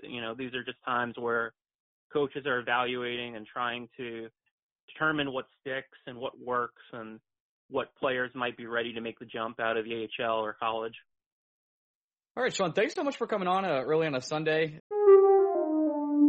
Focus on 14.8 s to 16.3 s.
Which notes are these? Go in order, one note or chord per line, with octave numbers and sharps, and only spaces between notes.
G#4
G4
G4
F4
D#4
D4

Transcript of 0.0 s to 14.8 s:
You know, these are just times where coaches are evaluating and trying to determine what sticks and what works and what players might be ready to make the jump out of the AHL or college. All right, Sean, thanks so much for coming on uh, early on a Sunday.